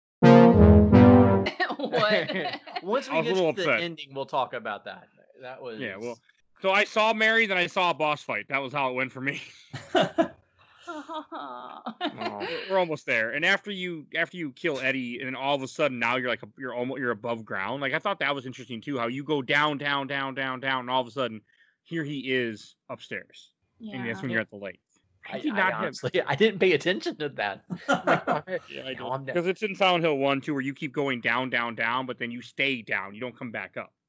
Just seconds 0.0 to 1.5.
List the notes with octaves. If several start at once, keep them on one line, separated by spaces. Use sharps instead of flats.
C#3 F3 A#3
E2 G2 G#3
G2 A#2 G3 B3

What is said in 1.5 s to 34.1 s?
what? Once we get little to the upset. ending, we'll talk about that. That was Yeah, well, so I saw Mary, then I saw a boss fight. That was how it went for me. Aw. We're- We're almost there. And after you after you kill Eddie, and then all of a sudden now you're like a, you're almost you're above ground. Like I thought that was interesting too. How you go down, down, down, down, down, and all of a sudden here he is upstairs, and that's when you're at the lake. I I, did I not have. honestly, I didn't pay attention to that. I'm like, all right, Yeah, I calm. Because it's in Silent Hill One too, where you keep going down, down, down, but then you stay down. You don't come back up.